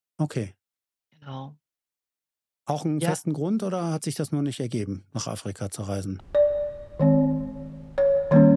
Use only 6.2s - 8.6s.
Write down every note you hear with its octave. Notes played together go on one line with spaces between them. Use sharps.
D5
D#3 G#3 C4 C#5
C#5
D#3 G3 A#3 C#4 C#5